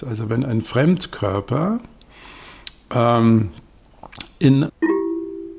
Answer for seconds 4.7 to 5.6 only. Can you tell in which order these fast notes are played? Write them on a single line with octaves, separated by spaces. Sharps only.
E4 F4 G4